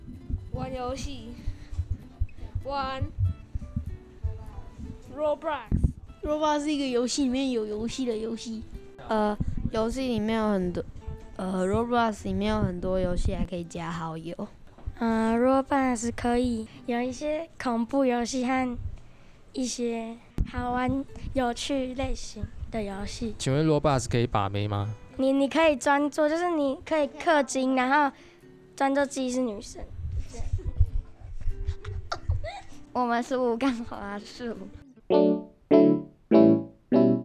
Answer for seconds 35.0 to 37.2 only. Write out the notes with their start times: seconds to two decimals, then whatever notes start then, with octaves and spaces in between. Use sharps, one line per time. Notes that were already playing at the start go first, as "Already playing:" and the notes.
35.10 F#3 A3 D4
35.71 D3 F#3 A3 E4
36.31 A2 E3 G3 C#4 E4
36.92 B2 G3 C#4 E4